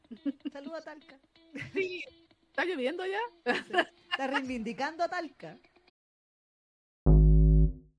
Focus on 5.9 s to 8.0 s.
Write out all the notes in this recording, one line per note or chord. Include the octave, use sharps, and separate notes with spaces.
G#1